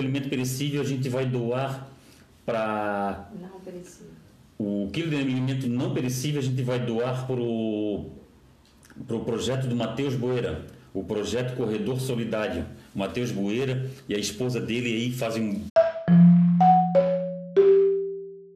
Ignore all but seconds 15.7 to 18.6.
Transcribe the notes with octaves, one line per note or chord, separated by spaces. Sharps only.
E5
F3
F#5
C#5
G4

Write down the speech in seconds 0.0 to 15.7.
alimento perecível a gente vai doar para o quilo de alimento não perecível a gente vai doar para o pro projeto do Matheus Boeira, o projeto Corredor Solidário. O Matheus Boeira e a esposa dele aí fazem um